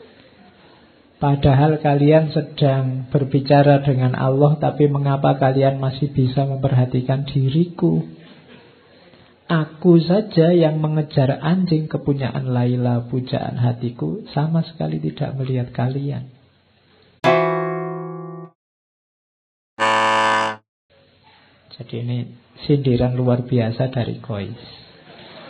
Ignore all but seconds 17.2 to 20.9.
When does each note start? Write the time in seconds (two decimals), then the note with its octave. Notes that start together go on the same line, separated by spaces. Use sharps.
17.24 E3 F4 F#4 C5 E5
19.80 A2